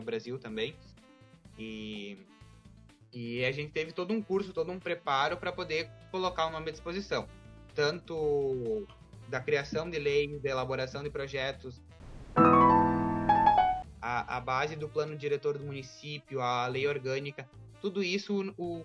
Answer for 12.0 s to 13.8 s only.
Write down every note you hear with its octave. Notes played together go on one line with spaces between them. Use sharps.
G#2 E3 B3 E6
D#6
C#6
B5
A5
G#5
A5
G#5
F#5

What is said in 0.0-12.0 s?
o Brasil também. E e a gente teve todo um curso, todo um preparo para poder colocar o nome à disposição. Tanto da criação de leis, da elaboração de projetos,